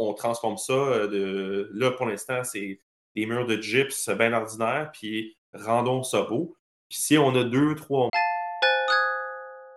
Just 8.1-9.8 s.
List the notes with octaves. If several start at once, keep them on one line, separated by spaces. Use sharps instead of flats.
F5 A5 A6 D#7
C5 G#5 F#6 A6
D#6 F#6 G#6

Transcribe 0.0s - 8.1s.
on transforme ça euh, de. Là, pour l'instant, c'est des murs de gyps bien ordinaires, puis rendons ça beau. Puis si on a deux, trois